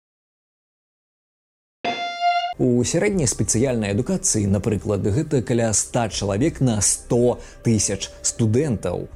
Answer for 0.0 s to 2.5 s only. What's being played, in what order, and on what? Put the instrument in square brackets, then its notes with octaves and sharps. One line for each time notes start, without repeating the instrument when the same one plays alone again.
[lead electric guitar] F5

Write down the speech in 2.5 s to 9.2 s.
У сярэдняй спецыяльнай адукацыі, напрыклад, гэта каля 100 чалавек на 100 тысяч студэнтаў.